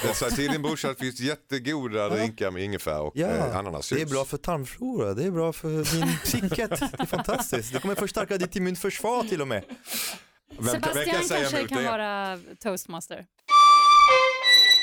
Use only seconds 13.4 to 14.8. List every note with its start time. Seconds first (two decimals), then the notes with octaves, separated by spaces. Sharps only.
13.51 D6
14.11 C5
14.44 B6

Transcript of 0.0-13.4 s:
gott. Säg till din brorsa finns jättegoda drinkar med ingefära och Ja, eh, ananasjuice. det är bra för tarmflora, det är bra för din psyket. Det är fantastiskt. Det kommer förstärka ditt immunförsvar till och med. Vem kan- vem kan Sebastian kanske kan vara toastmaster.